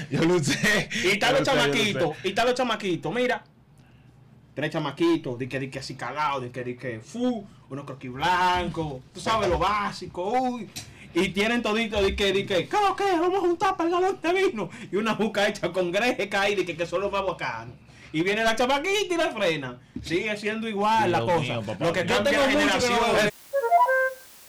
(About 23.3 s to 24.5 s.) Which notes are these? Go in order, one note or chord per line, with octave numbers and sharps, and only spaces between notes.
C#5
A#4
F5
B5
C5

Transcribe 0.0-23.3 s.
Yo lo usé. Y están Yo los yo chamaquitos. Y están los chamaquitos. Mira. Tres chamaquitos. Di que, di que así calados. Di que, que, fu. Unos croquis blancos. Tú sabes lo básico. Uy. Y tienen todito. Di que, di que, ¿qué lo que? Vamos a juntar para el galón de vino. Y una juca hecha con greje ahí. Di que, que son los. Y viene la chamaquita y la frena. Sigue siendo igual la Dios cosa. mío, papá. lo que Yo cambia tengo la mucho que no generación. veo.